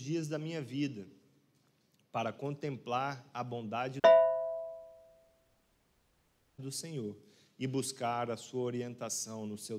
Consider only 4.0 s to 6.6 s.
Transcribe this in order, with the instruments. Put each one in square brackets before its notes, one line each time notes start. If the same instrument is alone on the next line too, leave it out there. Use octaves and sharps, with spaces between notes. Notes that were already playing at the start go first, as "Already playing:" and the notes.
[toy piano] C5 E5 B5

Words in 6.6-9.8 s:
do Senhor e buscar a sua orientação no seu